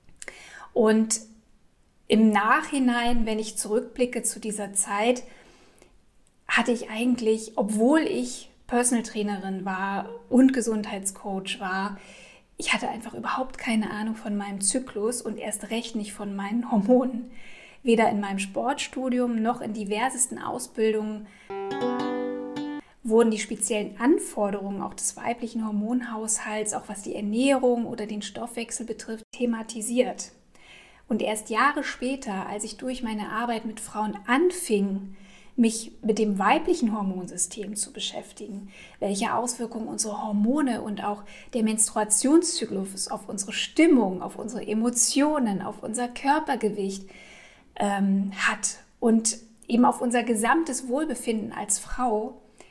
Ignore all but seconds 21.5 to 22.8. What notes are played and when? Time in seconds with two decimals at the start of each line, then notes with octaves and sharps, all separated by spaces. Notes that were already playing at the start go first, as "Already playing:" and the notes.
Already playing: G3
21.71 C#4
21.81 B3
21.99 D4
22.56 D4